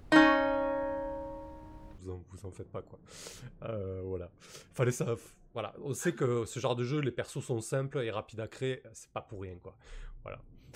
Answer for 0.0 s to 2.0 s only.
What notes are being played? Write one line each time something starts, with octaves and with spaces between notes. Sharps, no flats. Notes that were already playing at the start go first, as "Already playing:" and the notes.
C#4 D#4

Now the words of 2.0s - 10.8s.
Vous en, vous en faites pas, quoi. Voilà. Fallait ça. Voilà, on sait que ce genre de jeu, les persos sont simples et rapides à créer, c'est pas pour rien, quoi. Voilà.